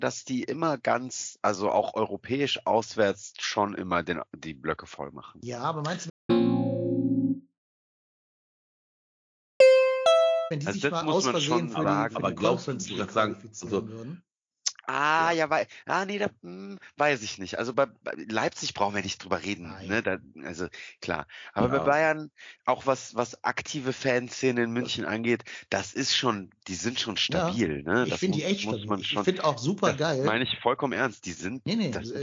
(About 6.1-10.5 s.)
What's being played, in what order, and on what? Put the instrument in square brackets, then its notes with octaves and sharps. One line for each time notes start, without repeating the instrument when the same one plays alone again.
[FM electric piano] A#2 F3 C4 C#4
[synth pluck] C5
E5